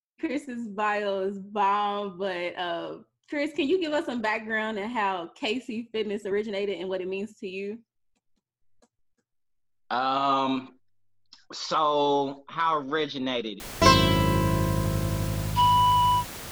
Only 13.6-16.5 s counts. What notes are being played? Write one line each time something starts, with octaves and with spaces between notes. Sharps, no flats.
G#1 F#2 E4 C5
B5